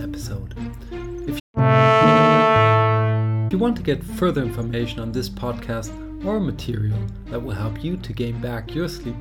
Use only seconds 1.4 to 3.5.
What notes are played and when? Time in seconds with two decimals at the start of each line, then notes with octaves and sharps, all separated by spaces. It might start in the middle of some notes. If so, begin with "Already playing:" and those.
1.57 A2 C3 A3
2.01 D3 D#3 A#3
2.56 A2